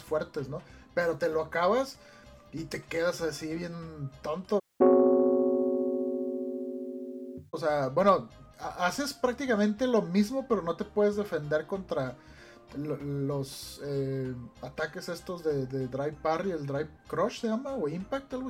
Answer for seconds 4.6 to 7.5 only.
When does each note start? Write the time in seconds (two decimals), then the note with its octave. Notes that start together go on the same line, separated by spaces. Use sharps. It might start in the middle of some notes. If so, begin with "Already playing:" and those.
4.80 B3 C4 F#4 G#4 C#5